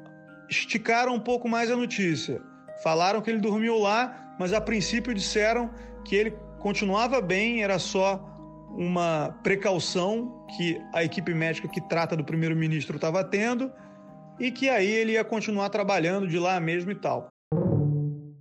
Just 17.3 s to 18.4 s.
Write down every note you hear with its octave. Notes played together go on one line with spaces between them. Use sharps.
D#3
F3
F#3
A2
D3